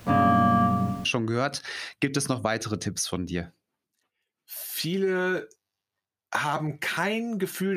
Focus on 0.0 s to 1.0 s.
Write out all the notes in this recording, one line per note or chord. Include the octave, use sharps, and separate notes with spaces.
B1 G2 C#3 A#3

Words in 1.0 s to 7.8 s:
schon gehört. Gibt es noch weitere Tipps von dir? Viele haben kein Gefühl